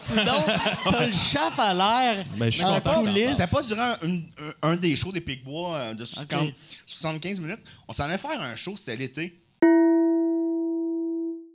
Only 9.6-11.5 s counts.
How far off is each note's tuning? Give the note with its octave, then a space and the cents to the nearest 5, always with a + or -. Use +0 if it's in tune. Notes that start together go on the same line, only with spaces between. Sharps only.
E4 +10